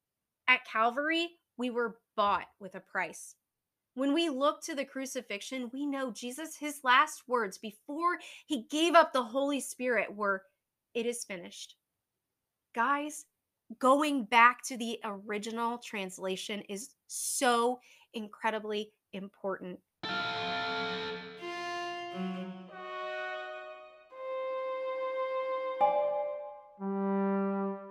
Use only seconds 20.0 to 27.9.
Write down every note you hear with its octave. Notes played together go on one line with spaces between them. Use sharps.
A4 F5
F4
F#3
F#4 D#5
C5
D5 G#5
G3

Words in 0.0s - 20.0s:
At Calvary, we were bought with a price. When we look to the crucifixion, we know Jesus, his last words before he gave up the Holy Spirit were, It is finished. Guys, going back to the original translation is so incredibly important